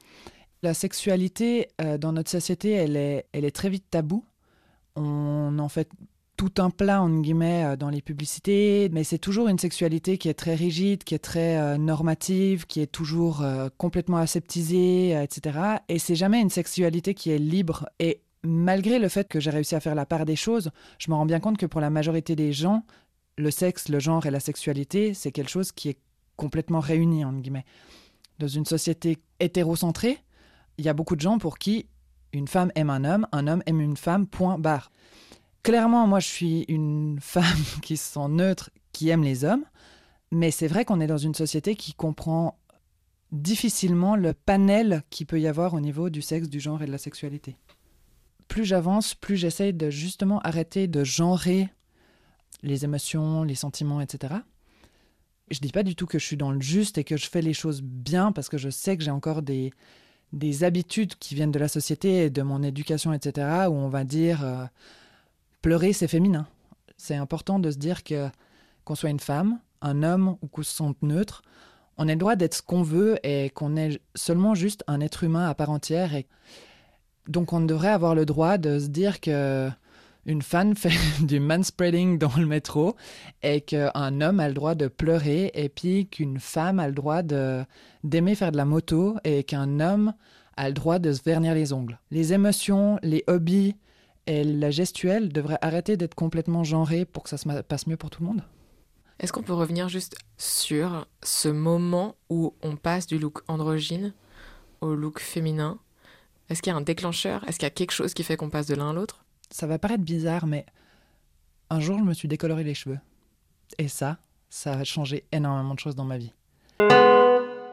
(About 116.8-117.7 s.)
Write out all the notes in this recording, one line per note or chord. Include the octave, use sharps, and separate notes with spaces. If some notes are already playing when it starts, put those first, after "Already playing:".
Already playing: G#3
B3